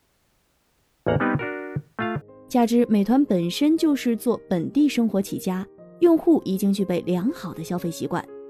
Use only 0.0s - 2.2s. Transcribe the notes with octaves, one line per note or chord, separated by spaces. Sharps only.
A1 E2 A#3 F#5 A#5
G3 B3 C4 D#4 G4 B4
D4 F#4 A#4
A3 F4 F5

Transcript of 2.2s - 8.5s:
加之美团本身就是做本地生活起家，用户已经具备良好的消费习惯，